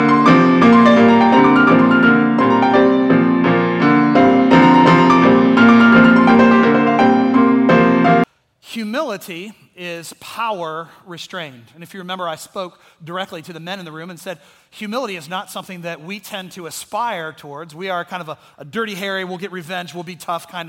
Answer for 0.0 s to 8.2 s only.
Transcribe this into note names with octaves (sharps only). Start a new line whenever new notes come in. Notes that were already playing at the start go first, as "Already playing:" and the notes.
Already playing: D3 A#3
C6
C3 F3 C4 D6
A#2 A#3 D6
C6
D5
A#2 G3 A#3
A#5
G5
D3 G3 C4 A#5
D6
F6
A#2 F3 C4 D6
C6
F6
D3 A#3 F6
A#2 G3 C4 C6
A#5
G5
C3 G3 C4 D5
A#2 F3 C4
A#2 F3 A#3
D3 A#3
A#2 G3 C4 F5
D3 F3 C4 A#5
A#5
A#5
C3 F3 C4 C6
A#5
D6
A#2 G3 C4
A#2 A#3 F6
D6
F6
A#2 F3 C4 F6
F6
C6
A#2 G3 A#3 G5
C5
G4
D3 A#3 A#4
C5
F5
A#2 G3 C4 G5
C3 A#3 C6
C3 F3 A#3 C5
C3 F3 A#3 F5